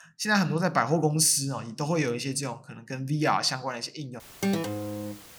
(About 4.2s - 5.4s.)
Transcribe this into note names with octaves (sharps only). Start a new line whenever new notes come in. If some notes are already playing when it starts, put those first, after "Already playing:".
G3
E3
G#2